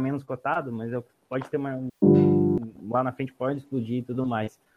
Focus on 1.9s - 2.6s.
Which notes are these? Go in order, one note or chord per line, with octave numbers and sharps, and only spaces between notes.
G2 D3 F3